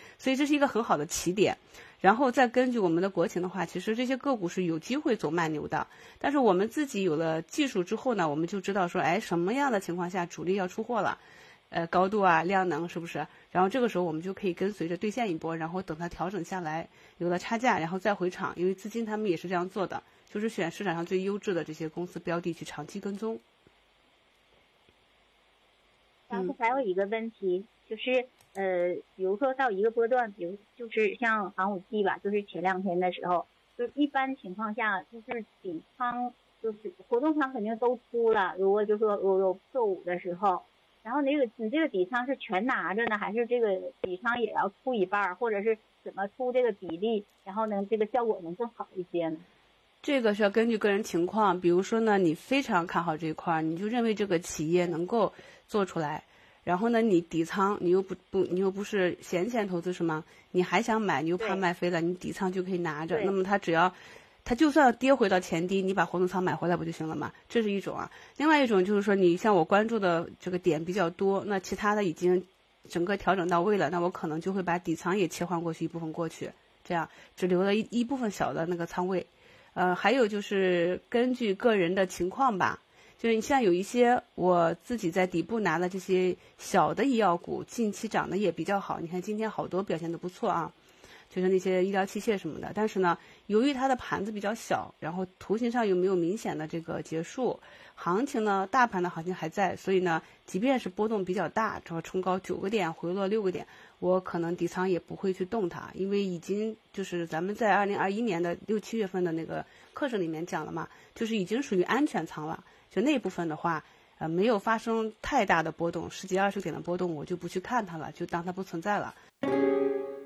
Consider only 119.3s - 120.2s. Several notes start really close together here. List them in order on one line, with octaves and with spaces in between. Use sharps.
C#4 G4 G#4